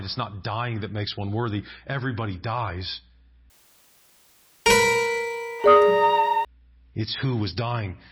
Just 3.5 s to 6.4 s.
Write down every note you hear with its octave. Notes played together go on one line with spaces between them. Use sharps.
A#4 B4
G#4 D5 A#5 D#6